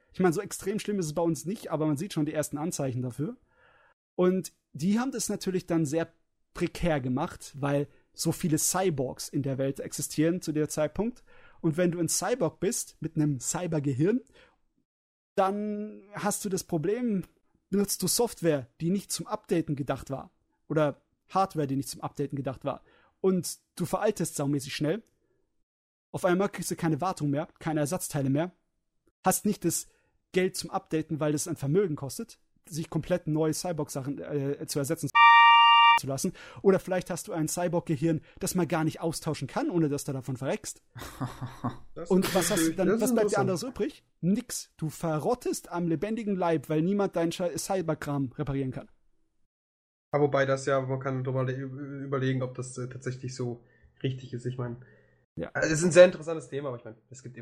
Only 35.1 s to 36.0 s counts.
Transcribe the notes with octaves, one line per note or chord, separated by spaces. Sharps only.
A#5 D6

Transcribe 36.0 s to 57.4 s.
zu lassen. Oder vielleicht hast du ein Cyborg-Gehirn, das man gar nicht austauschen kann, ohne dass du davon verreckst. Und was hast dann, was bleibt dir anderes übrig? Nix. Du verrottest am lebendigen Leib, weil niemand deinen Cyberkram reparieren kann. Aber wobei das ja, man kann darüber überlegen, ob das äh, tatsächlich so richtig ist. Ich meine, ja. Es ist ein sehr interessantes Thema, aber ich meine, es gibt immer.